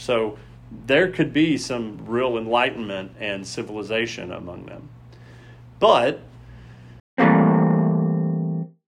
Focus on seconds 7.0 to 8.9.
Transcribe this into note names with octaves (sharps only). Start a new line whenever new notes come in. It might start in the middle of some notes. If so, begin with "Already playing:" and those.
E3 G3 A3 A#3 C4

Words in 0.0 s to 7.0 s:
So there could be some real enlightenment and civilization among them. But